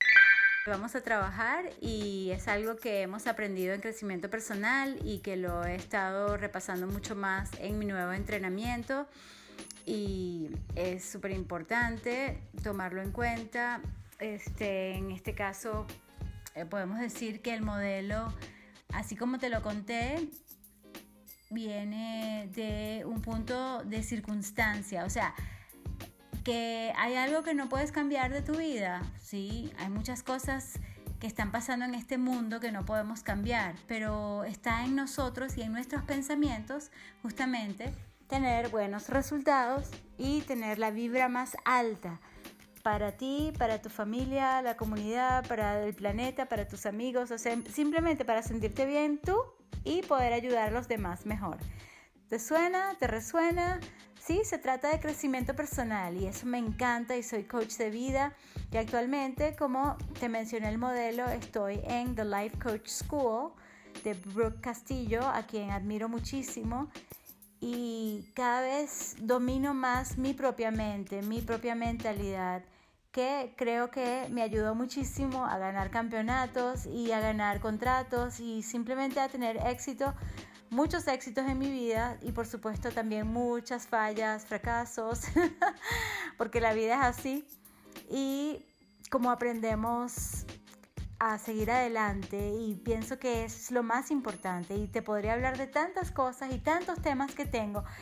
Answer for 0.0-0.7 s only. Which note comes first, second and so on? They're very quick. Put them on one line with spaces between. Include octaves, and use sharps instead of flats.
B6 A6 C#7 D7 G6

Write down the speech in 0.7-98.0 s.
vamos a trabajar y es algo que hemos aprendido en crecimiento personal y que lo he estado repasando mucho más en mi nuevo entrenamiento y es súper importante tomarlo en cuenta. Este, en este caso, eh, podemos decir que el modelo, así como te lo conté, viene de un punto de circunstancia, o sea, que hay algo que no puedes cambiar de tu vida, ¿sí? Hay muchas cosas que están pasando en este mundo que no podemos cambiar, pero está en nosotros y en nuestros pensamientos justamente tener buenos resultados y tener la vibra más alta para ti, para tu familia, la comunidad, para el planeta, para tus amigos, o sea, simplemente para sentirte bien tú y poder ayudar a los demás mejor. ¿Te suena? ¿Te resuena? Sí, se trata de crecimiento personal y eso me encanta y soy coach de vida y actualmente, como te mencioné el modelo, estoy en The Life Coach School de Brooke Castillo, a quien admiro muchísimo y cada vez domino más mi propia mente, mi propia mentalidad que creo que me ayudó muchísimo a ganar campeonatos y a ganar contratos y simplemente a tener éxito, muchos éxitos en mi vida y por supuesto también muchas fallas, fracasos, porque la vida es así. Y como aprendemos a seguir adelante y pienso que es lo más importante y te podría hablar de tantas cosas y tantos temas que tengo,